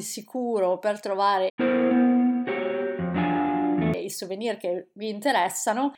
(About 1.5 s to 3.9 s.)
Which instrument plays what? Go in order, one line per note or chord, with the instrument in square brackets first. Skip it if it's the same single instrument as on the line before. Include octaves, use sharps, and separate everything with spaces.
[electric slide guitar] B3 E4 A#4 C5
B3
F#4 G4 C#5
F2
F#3 D4 F4 G#5
E2 A3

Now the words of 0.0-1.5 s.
sicuro per trovare